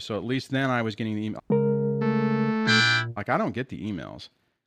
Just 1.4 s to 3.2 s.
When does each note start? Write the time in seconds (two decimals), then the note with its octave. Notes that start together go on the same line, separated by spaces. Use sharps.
1.50 C#3 G#3 A#4
2.01 A3
2.67 A#2 D4 E4 G5